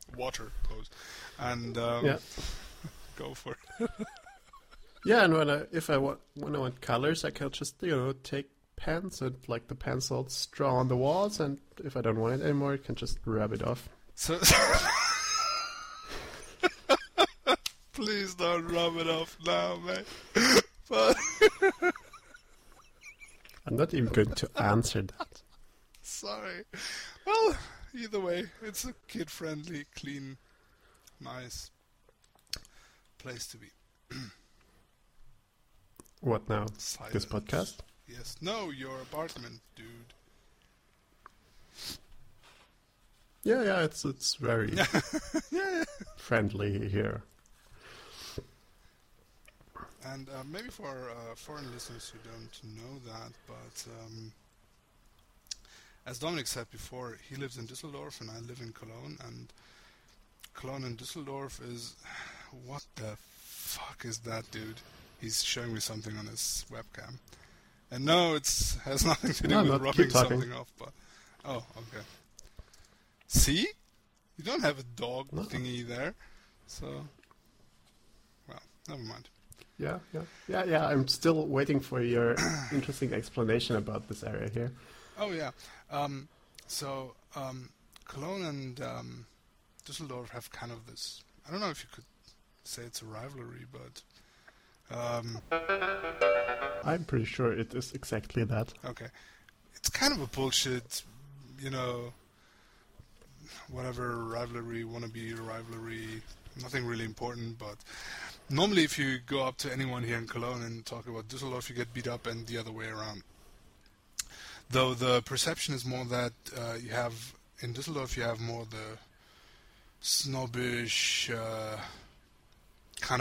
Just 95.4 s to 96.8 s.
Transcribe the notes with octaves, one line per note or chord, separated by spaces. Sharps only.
E3
G3
F#3
G3
E3
C#3 B4 D5
B2
B2
C#3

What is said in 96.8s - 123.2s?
I'm pretty sure it is exactly that. okay, it's kind of a bullshit. You know, whatever rivalry, wannabe rivalry, nothing really important. But normally, if you go up to anyone here in Cologne and talk about Düsseldorf, you get beat up, and the other way around. Though the perception is more that uh, you have in Düsseldorf, you have more the snobbish uh, kind